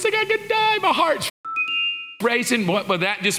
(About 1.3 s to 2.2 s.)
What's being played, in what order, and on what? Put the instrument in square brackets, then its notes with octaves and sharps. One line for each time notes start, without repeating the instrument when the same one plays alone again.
[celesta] E6
D#7
F7